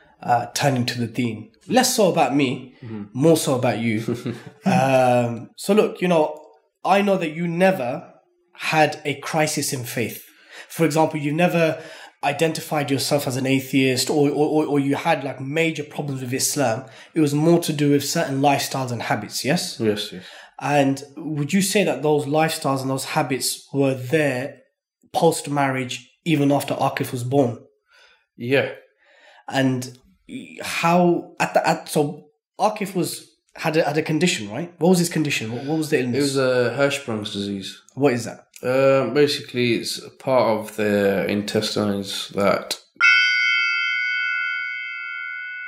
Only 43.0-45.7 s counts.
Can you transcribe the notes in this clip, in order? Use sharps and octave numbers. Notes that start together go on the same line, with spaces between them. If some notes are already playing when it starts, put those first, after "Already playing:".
F6 F#6 C7 C#7 E7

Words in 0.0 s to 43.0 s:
uh, turning to the deen. Less so about me, more so about you. um, so, look, you know, I know that you never had a crisis in faith. For example, you never identified yourself as an atheist or, or, or you had like major problems with Islam. It was more to do with certain lifestyles and habits, yes? Yes, yes. And would you say that those lifestyles and those habits were there post marriage, even after Akif was born? Yeah. And how at the at so Akif was had a, had a condition, right? What was his condition? What, what was the illness? It was a Hirschsprung's disease. what is that? Um, basically, it's a part of the intestines that